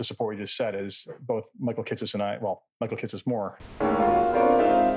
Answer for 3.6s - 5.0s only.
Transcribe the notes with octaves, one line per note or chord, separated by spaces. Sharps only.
D#2 A2 D#3 G#3 A#3 C#4
F4 F#4 A#4
B3 C4 D4 F4 A#4 C#5
G#3 C4 D#4 F4 E5 F5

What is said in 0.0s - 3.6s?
support what you just said is both Michael Kitces and I, well, Michael Kitces more,